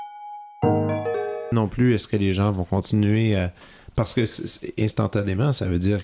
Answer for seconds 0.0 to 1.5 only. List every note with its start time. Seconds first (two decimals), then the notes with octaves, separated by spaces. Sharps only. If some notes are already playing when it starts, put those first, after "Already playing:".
Already playing: G#5
0.62 G#2 D#3 A#3 F#5
0.89 D#5
1.05 A#4
1.14 G#4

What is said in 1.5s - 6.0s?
non plus, est-ce que les gens vont continuer à. Parce que instantanément, ça veut dire